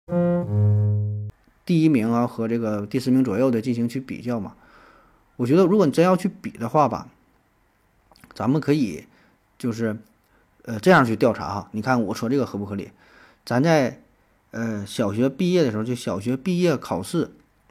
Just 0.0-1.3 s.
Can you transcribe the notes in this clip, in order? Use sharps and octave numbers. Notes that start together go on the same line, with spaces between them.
F3
G#2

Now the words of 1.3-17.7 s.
第一名啊和这个第十名左右的进行去比较嘛，我觉得如果你真要去比的话吧，咱们可以就是呃这样去调查哈，你看我说这个合不合理？咱在呃小学毕业的时候，就小学毕业考试，